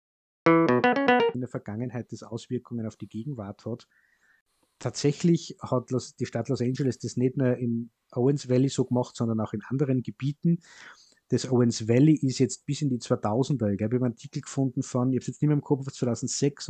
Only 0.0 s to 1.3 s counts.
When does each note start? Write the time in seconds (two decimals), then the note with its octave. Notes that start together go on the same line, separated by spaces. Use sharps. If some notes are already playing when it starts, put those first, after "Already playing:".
0.46 E3
0.69 B2
0.84 B3
0.96 C#4
1.08 B3
1.20 A#4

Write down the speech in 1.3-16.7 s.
in der Vergangenheit, das Auswirkungen auf die Gegenwart hat tatsächlich hat die Stadt Los Angeles das nicht nur im Owens Valley so gemacht, sondern auch in anderen Gebieten. Das Owens Valley ist jetzt bis in die 2000er. Ich habe einen Artikel gefunden von, ich habe es jetzt nicht mehr im Kopf, 2006